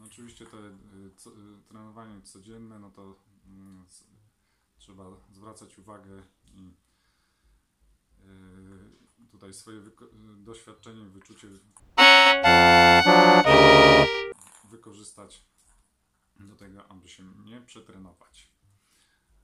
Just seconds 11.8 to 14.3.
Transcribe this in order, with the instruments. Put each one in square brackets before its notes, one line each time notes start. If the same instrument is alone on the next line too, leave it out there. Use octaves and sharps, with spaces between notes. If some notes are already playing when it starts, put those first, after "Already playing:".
[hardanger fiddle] C#4 F#5 [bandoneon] A#5 E6
[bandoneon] F2 F5 A5 [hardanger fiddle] F#5
[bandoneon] F3 F#3 D4
[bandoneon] D2 C#3 D#5 [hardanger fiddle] G4 A#4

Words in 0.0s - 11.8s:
oczywiście to co, trenowanie codzienne, no to trzeba zwracać uwagę i tutaj swoje doświadczenie, wyczucie